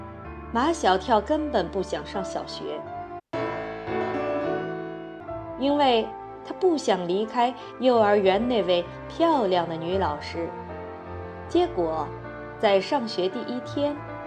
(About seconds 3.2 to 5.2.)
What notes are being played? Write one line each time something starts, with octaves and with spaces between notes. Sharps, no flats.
A1 A2 A3 E4
A1 A2 A3 F#4
E4
D4
E4
E3 A3 F#4